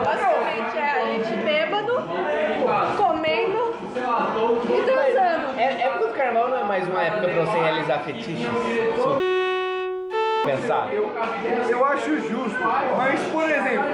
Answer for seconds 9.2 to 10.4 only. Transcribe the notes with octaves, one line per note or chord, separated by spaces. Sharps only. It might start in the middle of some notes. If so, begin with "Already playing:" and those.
Already playing: F#4
A4